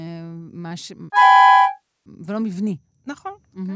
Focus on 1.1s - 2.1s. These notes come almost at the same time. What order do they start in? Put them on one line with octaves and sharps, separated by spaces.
G#5 B5 G5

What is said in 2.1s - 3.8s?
ולא מבני. נכון, mm-hmm.